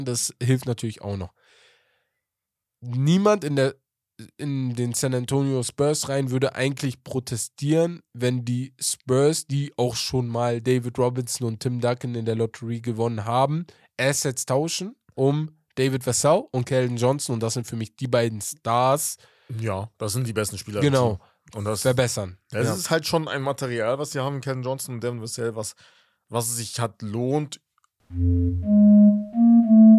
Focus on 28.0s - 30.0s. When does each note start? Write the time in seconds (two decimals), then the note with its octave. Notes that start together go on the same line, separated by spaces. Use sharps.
28.12 F2
28.65 G#3
29.35 A#3
29.65 A3